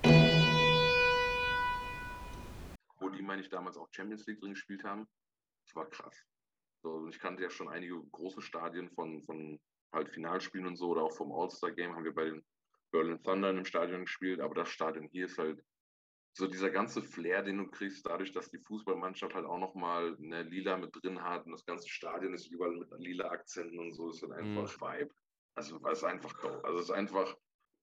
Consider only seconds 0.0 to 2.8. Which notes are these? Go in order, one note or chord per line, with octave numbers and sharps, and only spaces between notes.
D#2 C#3 E3 B4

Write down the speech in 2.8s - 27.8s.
wo die, meine ich, damals auch Champions League drin gespielt haben das war krass. So, ich kannte ja schon einige große Stadien von, von halt Finalspielen und so oder auch vom All-Star-Game haben wir bei den Berlin Thunder im Stadion gespielt, aber das Stadion hier ist halt so dieser ganze Flair, den du kriegst, dadurch, dass die Fußballmannschaft halt auch nochmal eine Lila mit drin hat und das ganze Stadion ist überall mit lila Akzenten und so, ist halt einfach mhm. Vibe. Also es ist einfach dope. Also es ist einfach,